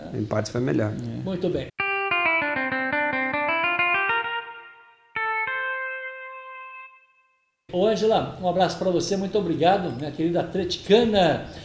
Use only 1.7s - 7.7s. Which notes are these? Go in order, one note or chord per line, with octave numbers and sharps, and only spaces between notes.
G4
F4
E4
D4
C4
C4
D4
C4
D4
E4
F4
F4
G4
A#4
A#4
A4
C5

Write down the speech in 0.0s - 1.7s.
O empate foi melhor. Muito bem.